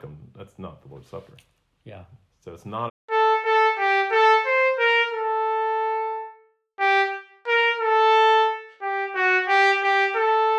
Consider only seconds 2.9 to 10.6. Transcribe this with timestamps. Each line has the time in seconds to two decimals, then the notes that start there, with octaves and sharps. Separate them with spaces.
3.10 A4
3.44 A4
3.78 G4
4.11 A4
4.46 C5
4.79 A#4
5.12 A4
6.79 G4
7.47 A#4
7.80 A4
8.82 G4
9.15 F#4
9.48 G4
9.82 G4
10.16 A4